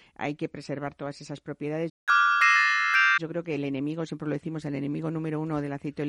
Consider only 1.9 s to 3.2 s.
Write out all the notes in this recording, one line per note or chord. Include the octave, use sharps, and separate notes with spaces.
D6 F6 F#6 G#6
D6 E6 A#6 C7 D#7 E7
A6
G6 D7 F7